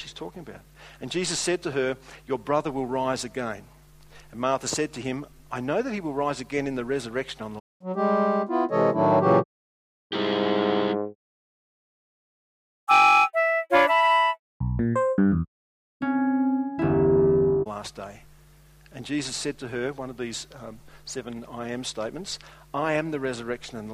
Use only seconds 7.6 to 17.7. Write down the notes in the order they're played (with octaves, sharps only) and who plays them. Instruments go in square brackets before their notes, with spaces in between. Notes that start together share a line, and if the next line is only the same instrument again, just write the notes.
[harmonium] F#3
G3 G#3 G4
B3 E4 F4
C3 E3 G#3 A4 C#5 D#5
A2 D#3 F#3 A3 D4 E4
A#2 C#3 E3 F#3 F#4 G4
[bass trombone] G#2 [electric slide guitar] G3 E4 G4
[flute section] G5 G#5 D6 E6
E5
D4 F4 C#5 B5
E5 A5 B5
[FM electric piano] B1
A#2
C5
G2
E2
[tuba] C4 [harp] C#4
[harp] G1 E4 [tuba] E2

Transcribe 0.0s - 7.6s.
she's talking about. And Jesus said to her, Your brother will rise again. And Martha said to him, I know that he will rise again in the resurrection on the